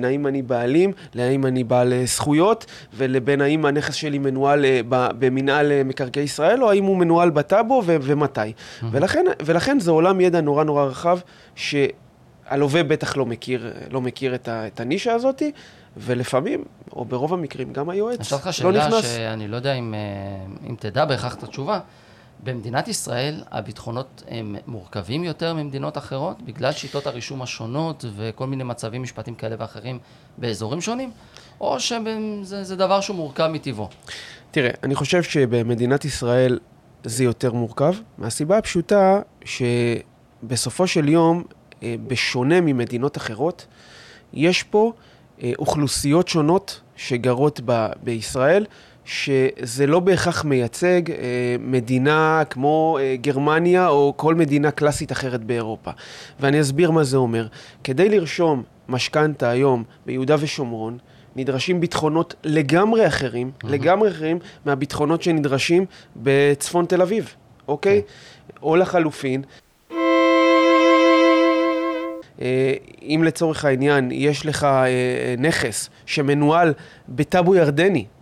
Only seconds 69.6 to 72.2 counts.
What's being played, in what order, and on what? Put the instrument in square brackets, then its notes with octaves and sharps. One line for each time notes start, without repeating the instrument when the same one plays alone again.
[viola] E4 C5